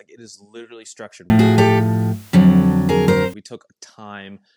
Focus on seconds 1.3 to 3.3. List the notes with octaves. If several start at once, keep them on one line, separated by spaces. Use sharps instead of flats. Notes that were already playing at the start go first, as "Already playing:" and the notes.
Already playing: A2 F3
F#4 G#4
G4 A4
F2 D3 F#3
G#4 A#4
A#4 C5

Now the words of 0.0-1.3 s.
Like it is literally structured.